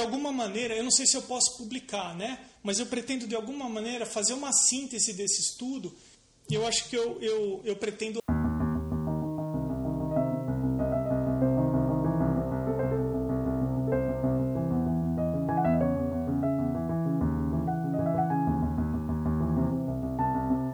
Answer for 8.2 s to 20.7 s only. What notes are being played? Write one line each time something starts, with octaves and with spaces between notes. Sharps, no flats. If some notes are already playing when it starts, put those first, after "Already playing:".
D#2
D#2
D#2
D#2
D#2
D#3
D#3
D#3
C2
C2
D#3
D#3
D#5
C3 E5
C3
C2
C2
C2 D#5
C2 E5
D#5
C2
C2
C3 C5
D#3
C2
D#3
E3
C2
C3
C2
C3 A4
C2 C5
A4
C2
C2
C2
C2
C3
C2
A4
C2 C5
C3
C2
C2
E3
E2
E3
E2
E3 D#5
C#3
E3 G#5
F#5
E2 E5
D#5
C#3 C#5
E2
E2
C#3
C#3 E5
E2
E3
E3
C#3
D#2
C#3
E3
E3 F#5
C#3
D#5
E3
E5
E3 F#5
C#3 G#5
D#2
D#2
D#2
D#2
D#2
D#2
E3
C3
C3
C2
C2
C2 A5
C2
C3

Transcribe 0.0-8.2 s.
alguma maneira, eu não sei se eu posso publicar, né? Mas eu pretendo de alguma maneira fazer uma síntese desse estudo. Eu acho que eu, eu, eu pretendo